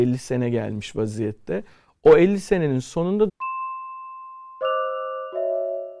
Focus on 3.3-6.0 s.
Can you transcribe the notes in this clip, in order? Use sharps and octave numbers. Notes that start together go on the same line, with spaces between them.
C6 E7
C5 D#5 D6 E6 F#6 F7
F#4 C#5 D#5 E5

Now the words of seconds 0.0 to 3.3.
50 sene gelmiş vaziyette. O 50 senenin sonunda